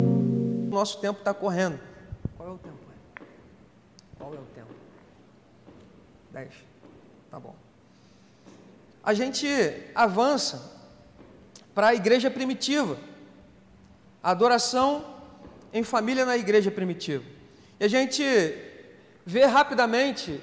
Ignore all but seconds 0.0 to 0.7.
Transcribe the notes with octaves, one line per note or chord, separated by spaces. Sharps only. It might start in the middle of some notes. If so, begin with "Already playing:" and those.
Already playing: C3 F#3 A#3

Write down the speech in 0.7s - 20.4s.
nosso tempo está correndo. Qual é o tempo? Qual é o tempo? Dez. Tá bom. A gente avança para a igreja primitiva. Adoração em família na igreja primitiva. E a gente vê rapidamente,